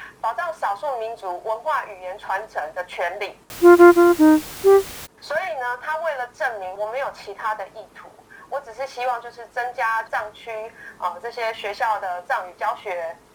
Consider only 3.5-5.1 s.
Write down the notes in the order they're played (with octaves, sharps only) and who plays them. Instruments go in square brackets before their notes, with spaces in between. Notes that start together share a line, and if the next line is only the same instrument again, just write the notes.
[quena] F4
F4
F4
D#4
G4